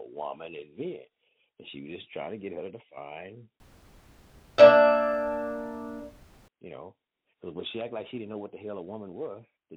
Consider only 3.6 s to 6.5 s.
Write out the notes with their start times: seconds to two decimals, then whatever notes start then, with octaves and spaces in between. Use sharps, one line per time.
4.58 A#3 D4 E5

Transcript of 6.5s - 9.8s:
you know, because when she acted like she didn't know what the hell a woman was, the